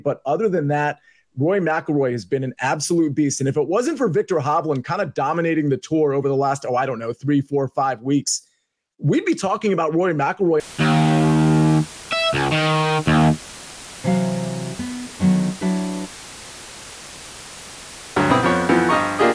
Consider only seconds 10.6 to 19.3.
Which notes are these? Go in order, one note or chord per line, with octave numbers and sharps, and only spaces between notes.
D#2
E5
C#2
D#3
D#2
C3 E3 F#3 F#4 F5
B3
D3 D#3 F#3 B3
F#3 D4 E4 F#4 B4
D2 G2 F#3
B1 C4 E4 B4 G5 D#6
F2 F3 B3 C#5
F2 E3 F3 B3 C4
G2 F3 F4 D#5 A#5 C#6
A#3 D4 F4 G4 G#4 D#5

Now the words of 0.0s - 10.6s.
but other than that Roy McIlroy has been an absolute beast. And if it wasn't for Viktor Hovland kind of dominating the tour over the last, oh, I don't know, three, four, five weeks, we'd be talking about Roy McIlroy